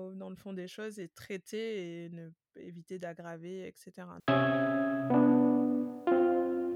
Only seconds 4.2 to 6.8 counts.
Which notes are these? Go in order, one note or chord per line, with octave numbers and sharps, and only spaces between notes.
C3 C#4 E5 D#6 G#6
B3 D4
C4 F4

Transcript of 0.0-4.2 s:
dans le fond des choses et traiter et ne, éviter d'aggraver, etc.